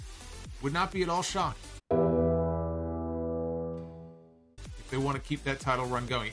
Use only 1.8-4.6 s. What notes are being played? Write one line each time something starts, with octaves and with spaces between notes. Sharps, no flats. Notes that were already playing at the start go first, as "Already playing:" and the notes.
E2 G4 B4 E5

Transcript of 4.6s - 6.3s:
if they want to keep that title run going.